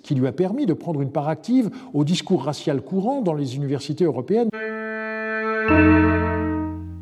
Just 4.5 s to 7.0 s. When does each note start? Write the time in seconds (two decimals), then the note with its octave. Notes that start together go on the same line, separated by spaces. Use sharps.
4.53 A3
5.68 F2 D#4 E7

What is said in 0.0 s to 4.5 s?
qui lui a permis de prendre une part active au discours racial courant dans les universités européennes